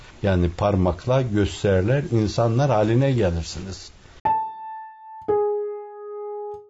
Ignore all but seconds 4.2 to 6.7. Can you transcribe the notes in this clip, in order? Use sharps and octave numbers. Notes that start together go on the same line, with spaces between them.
A5
G#4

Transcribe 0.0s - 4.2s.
Yani parmakla gösterirler, insanlar haline gelirsiniz.